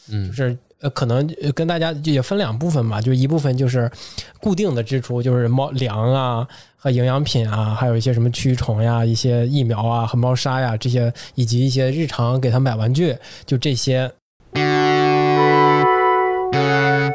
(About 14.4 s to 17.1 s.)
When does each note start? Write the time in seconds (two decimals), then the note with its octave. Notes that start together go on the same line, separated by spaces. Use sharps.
14.56 D3 F#4
15.36 A4 B4 B5
16.53 C#3 A4 C#5 F#5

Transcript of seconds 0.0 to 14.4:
嗯就是呃，可能呃跟大家也分两部分吧，就一部分就是固定的支出，就是猫粮啊和营养品啊，还有一些什么驱虫呀、一些疫苗啊和猫砂呀这些，以及一些日常给它买玩具，就这些。